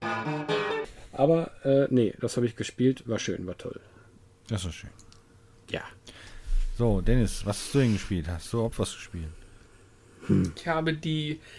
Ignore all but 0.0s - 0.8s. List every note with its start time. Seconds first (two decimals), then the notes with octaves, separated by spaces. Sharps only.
0.02 G#2
0.25 D3
0.48 G2 G3 G#3
0.70 A4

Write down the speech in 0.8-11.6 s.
Aber äh, nee, das habe ich gespielt. War schön, war toll. Das ist schön. Ja. So, Dennis, was hast du denn gespielt? Hast du auch was gespielt? Ich habe die